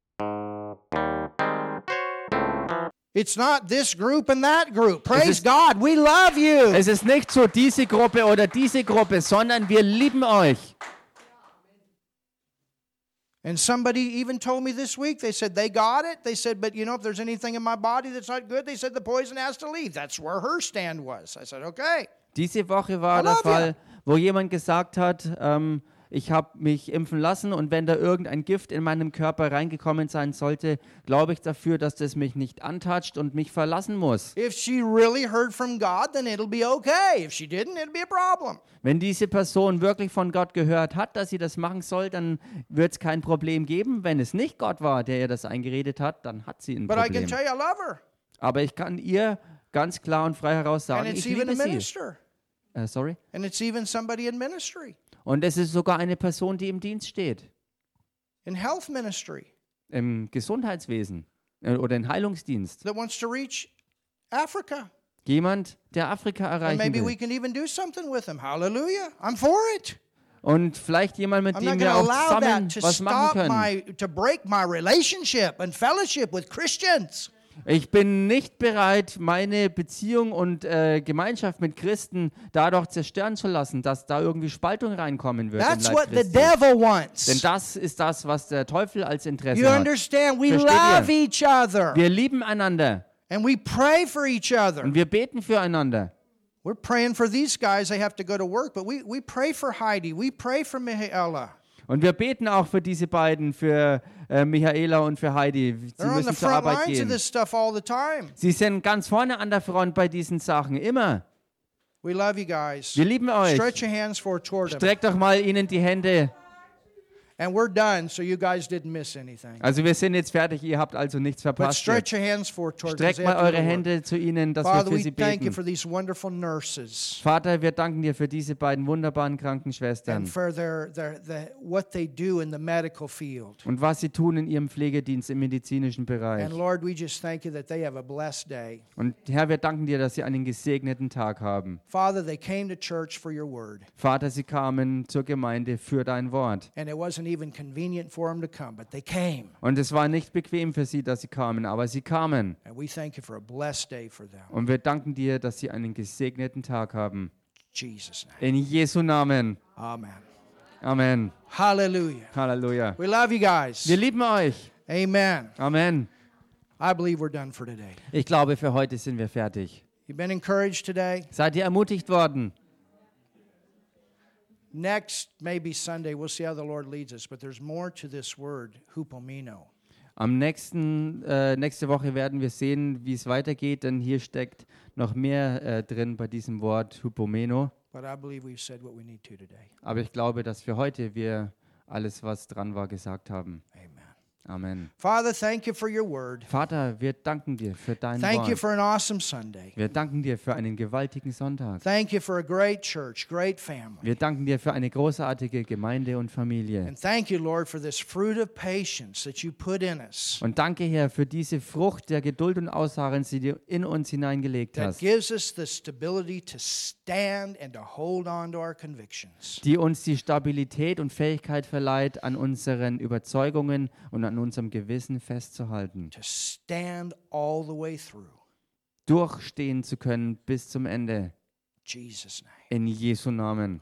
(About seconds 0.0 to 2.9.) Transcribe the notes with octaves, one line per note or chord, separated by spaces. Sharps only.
G#2
D#2 G3
D#3 G3 G#3 C4
F#4 C5 C#5
C#2 A2 A3 C4
E3 F3